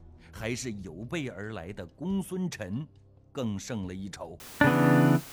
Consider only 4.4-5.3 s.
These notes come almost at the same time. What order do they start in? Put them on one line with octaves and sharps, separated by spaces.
D4 C#3 B3 E3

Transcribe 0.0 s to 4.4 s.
还是有备而来的公孙陈更胜了一筹。